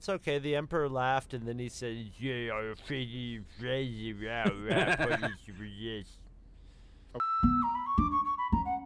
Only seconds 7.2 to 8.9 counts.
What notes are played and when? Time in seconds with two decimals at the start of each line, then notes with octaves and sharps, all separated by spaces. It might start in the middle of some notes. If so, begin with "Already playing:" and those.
Already playing: E6
7.43 B3
7.63 A#5
7.75 B5
7.86 C#6
7.97 D4 D6
8.11 C#6
8.25 C#6
8.38 B5
8.52 C#4 A#5
8.65 F#5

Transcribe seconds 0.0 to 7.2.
It's okay. The Emperor laughed and then he said, "Yeah, I'm Are